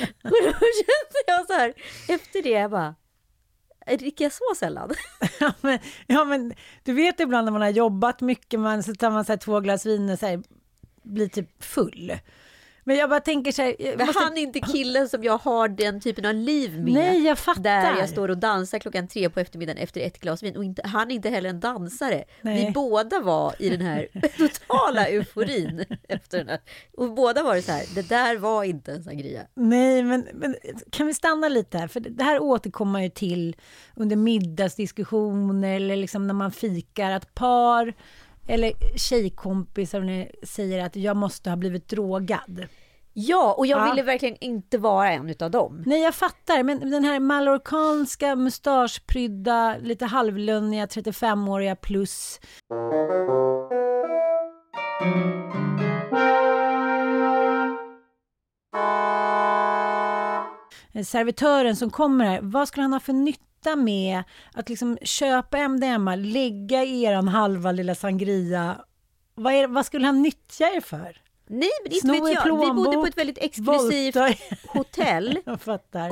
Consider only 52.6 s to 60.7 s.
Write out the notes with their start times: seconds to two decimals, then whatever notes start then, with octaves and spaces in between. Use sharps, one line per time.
52.71 A#2
52.91 D#3
53.09 F#3
53.28 C3
53.71 B3
54.03 E4
54.73 D5 F5 A#5
54.99 F3 F#3 E4 F4 C#5 D5
55.16 D#4 E4
55.50 D3 G3 D#4 C6
55.78 E3 G#4 D#5 E5
56.11 C4 A#4 G5
58.74 G#3 E4 F#4 A4